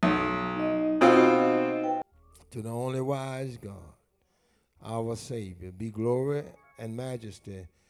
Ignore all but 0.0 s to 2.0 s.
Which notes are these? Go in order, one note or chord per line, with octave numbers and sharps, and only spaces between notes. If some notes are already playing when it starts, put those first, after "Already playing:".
B1
D#4 D#5
B2 C4 F4
B4 G5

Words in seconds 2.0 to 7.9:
To the only wise God, our Savior, be glory and majesty